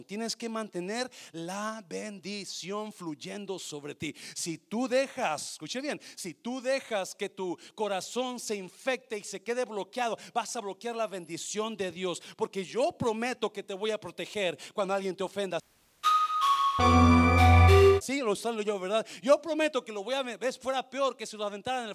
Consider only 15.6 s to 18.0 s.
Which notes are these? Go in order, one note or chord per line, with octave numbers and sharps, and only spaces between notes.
D#6
C#6
F2 B3 D6
F#5
G4